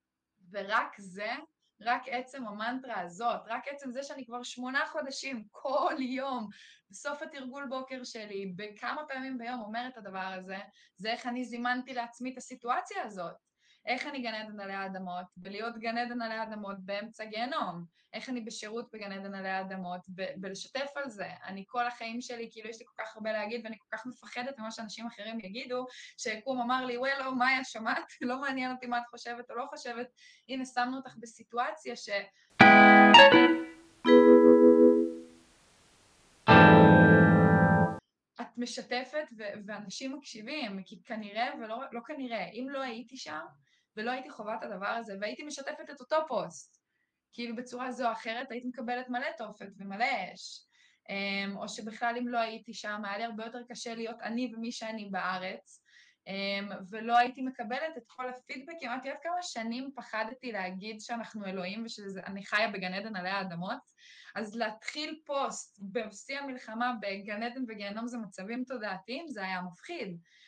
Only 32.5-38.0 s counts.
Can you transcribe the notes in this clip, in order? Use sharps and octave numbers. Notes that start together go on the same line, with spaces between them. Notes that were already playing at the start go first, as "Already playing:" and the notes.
G#3 B3 E4 G5
C#5 A5 A#5
B3 E4 B4
B3 E4 G#4 B4
F2 G#2 D3 E3 G3 A3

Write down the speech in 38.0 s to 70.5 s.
את משתפת ו- ואנשים מקשיבים, כי כנראה ולא לא כנראה, אם לא הייתי שם ולא הייתי חווה את הדבר הזה והייתי משתפת את אותו פוסט, כאילו בצורה זו או אחרת היית מקבלת מלא תופת ומלא אש. אמ, או שבכלל אם לא הייתי שם, היה לי הרבה יותר קשה להיות אני ומי שאני בארץ. אמ, ולא הייתי מקבלת את כל הפידבקים. אמרתי, עד כמה שנים פחדתי להגיד שאנחנו אלוהים ושאני חיה בגן עדן עלי האדמות, אז להתחיל פוסט בשיא המלחמה בגן עדן וגיהנום זה מצבים תודעתיים, זה היה מפחיד.